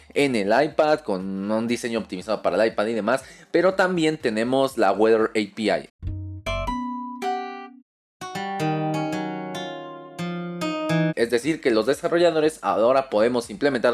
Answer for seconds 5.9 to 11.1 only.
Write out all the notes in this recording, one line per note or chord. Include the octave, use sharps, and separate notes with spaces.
F#2 D#4
F#1 D5 E5 C6
B3 C#4 B5
G4 F#5
F#4
G3
D#3
C#4
F#3
F4
F3
D#4
E3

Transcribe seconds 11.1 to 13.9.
Es decir, que los desarrolladores ahora podemos implementar